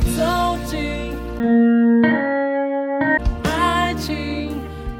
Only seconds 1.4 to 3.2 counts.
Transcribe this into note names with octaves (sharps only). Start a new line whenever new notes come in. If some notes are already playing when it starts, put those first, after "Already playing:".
Already playing: A#3
D#4
C#4
D#4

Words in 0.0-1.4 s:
走进